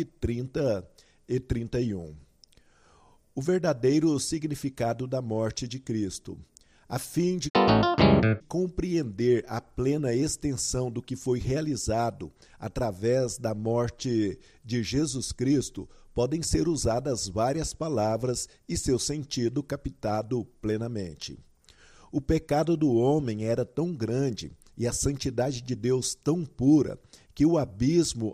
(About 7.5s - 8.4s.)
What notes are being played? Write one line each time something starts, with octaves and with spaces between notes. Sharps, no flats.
G3 B3 F4 A4 A#4
A1 A3 C#4 D#4 F#4
F4
C#2 F#2 E3 G3 G#3 C#4
A2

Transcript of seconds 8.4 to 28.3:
compreender a plena extensão do que foi realizado através da morte de Jesus Cristo, podem ser usadas várias palavras e seu sentido captado plenamente. O pecado do homem era tão grande e a santidade de Deus tão pura que o abismo